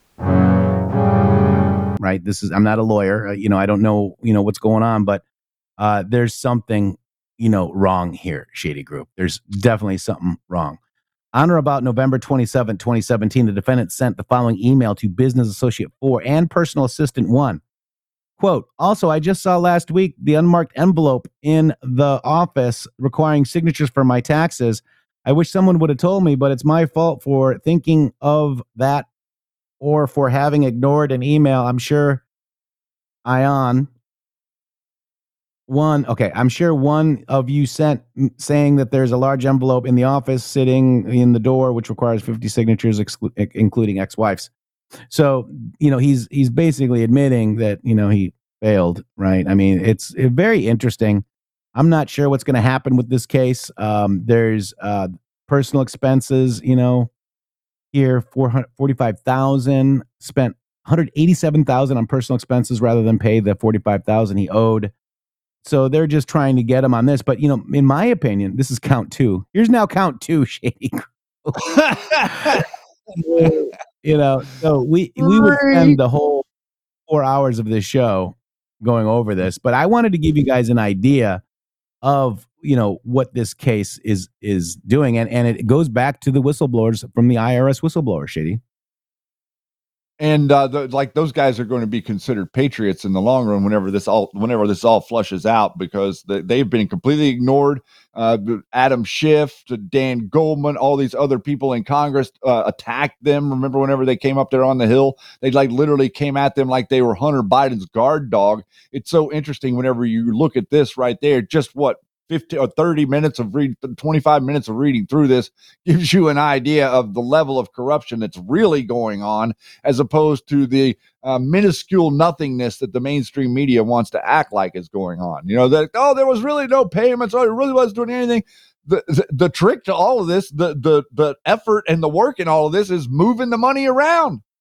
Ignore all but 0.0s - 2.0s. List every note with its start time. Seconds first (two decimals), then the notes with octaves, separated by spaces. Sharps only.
0.21 F#2 A#2 C#3 E3 F#3
0.90 F#2 A2 C#3 G3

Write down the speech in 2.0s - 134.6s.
Right? This is I'm not a lawyer. Uh, you know, I don't know you know what's going on, but uh, there's something you know wrong here, Shady Grove. There's definitely something wrong. On or about November 27, 2017, the defendant sent the following email to Business Associate 4 and Personal Assistant 1. Quote, also, I just saw last week the unmarked envelope in the office requiring signatures for my taxes. I wish someone would have told me, but it's my fault for thinking of that or for having ignored an email. I'm sure Ion one okay i'm sure one of you sent saying that there's a large envelope in the office sitting in the door which requires 50 signatures exclu- including ex-wives. So you know he's he's basically admitting that you know he failed right? I mean it's uh, very interesting. I'm not sure what's going to happen with this case. Um there's uh personal expenses you know here 445,000 spent 187,000 on personal expenses rather than pay the 45,000 he owed so they're just trying to get him on this. But you know, in my opinion, this is count two. Here's now count two, Shady. you know, so we we would spend the whole four hours of this show going over this, but I wanted to give you guys an idea of you know what this case is is doing, and and it goes back to the whistleblowers from the IRS whistleblower, Shady. And uh, the, like those guys are going to be considered patriots in the long run whenever this all whenever this all flushes out because they, they've been completely ignored. Uh, Adam Schiff, Dan Goldman, all these other people in Congress uh, attacked them. Remember whenever they came up there on the hill, they like literally came at them like they were Hunter Biden's guard dog. It's so interesting whenever you look at this right there. Just what 50 or 30 minutes of read 25 minutes of reading through this gives you an idea of the level of corruption that's really going on as opposed to the uh, minuscule nothingness that the mainstream media wants to act like is going on. You know, that, oh, there was really no payments. Oh, it really wasn't doing anything. The, the, the trick to all of this, the, the, the effort and the work in all of this is moving the money around.